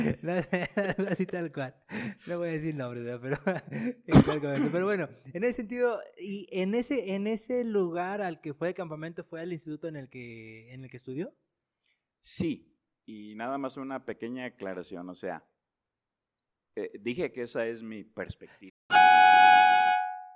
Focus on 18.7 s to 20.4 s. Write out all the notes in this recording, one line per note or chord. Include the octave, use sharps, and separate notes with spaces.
F#5 G#5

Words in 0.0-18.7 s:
Así tal cual. No voy a decir nombre, pero Pero bueno, en ese sentido, y en ese, en ese lugar al que fue el campamento, ¿fue el instituto en el que, en el que estudió? Sí, y nada más una pequeña aclaración, o sea, eh, dije que esa es mi perspectiva.